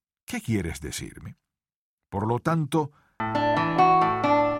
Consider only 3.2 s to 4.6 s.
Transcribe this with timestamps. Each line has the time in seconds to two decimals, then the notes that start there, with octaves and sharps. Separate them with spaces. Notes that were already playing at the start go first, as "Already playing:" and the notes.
Already playing: A2
3.35 D4
3.57 E3
3.78 F#4
4.01 A2
4.23 D4